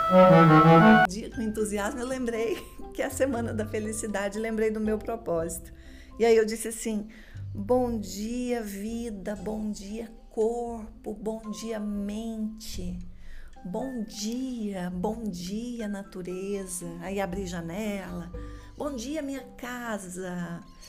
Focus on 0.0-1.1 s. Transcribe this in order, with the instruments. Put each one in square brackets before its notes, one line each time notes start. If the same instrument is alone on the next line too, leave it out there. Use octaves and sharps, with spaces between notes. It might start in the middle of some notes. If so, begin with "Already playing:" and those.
Already playing: [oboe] E5
[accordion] F#3
E3
D#3
E3
[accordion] A3 [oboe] F#5